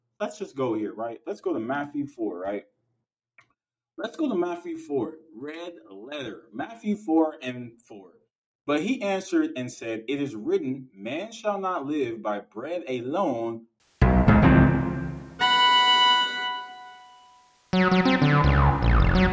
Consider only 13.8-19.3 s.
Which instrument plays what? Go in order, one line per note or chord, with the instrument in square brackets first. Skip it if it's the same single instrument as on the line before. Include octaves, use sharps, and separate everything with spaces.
[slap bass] B1
D2 G#2
C#2 E3 F3 C4
[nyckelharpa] F#5 B5
[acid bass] F#3
F#3
C4
D3
C#2
A#1
F1
F#3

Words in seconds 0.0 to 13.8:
Let's just go here, right? Let's go to Matthew 4, right? Let's go to Matthew 4, red letter. Matthew 4 and 4. But he answered and said, It is written, Man shall not live by bread alone,